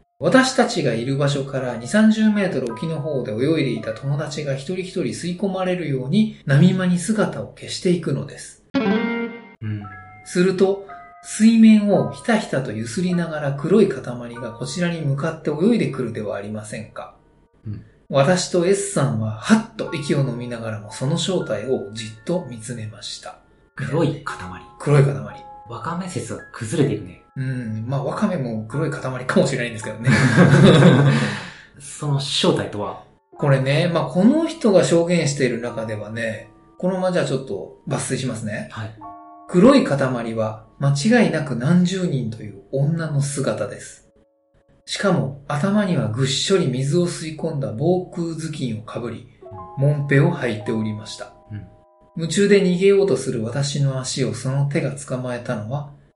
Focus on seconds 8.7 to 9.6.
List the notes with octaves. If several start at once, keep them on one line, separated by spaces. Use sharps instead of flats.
C#4
A3
G3
A3
A#3